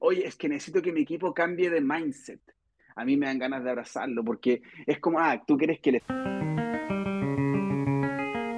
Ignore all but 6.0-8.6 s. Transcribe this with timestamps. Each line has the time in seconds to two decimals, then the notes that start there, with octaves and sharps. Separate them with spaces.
6.10 C4
6.26 G3
6.41 D#3
6.58 A#3
6.74 D#4
6.90 G3
7.06 G3
7.22 C#3
7.38 C#3
7.54 G3
7.70 C#3
7.87 C#3
8.03 C#4
8.19 G#4
8.35 A#3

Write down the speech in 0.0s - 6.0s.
Oye, es que necesito que mi equipo cambie de mindset. A mí me dan ganas de abrazarlo porque es como, ah, tú quieres que le